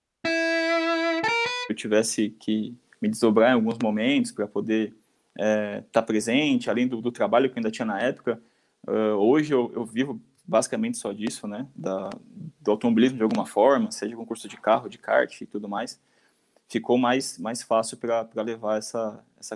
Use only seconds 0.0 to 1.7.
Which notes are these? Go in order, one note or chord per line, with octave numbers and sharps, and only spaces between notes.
E4
A4
A#4
B4